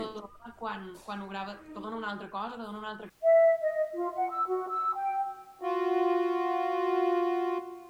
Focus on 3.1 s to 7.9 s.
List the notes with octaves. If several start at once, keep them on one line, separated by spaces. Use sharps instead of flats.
E5
D#5
F4
F#5
E6
F#4
E6
G5
F4 F#4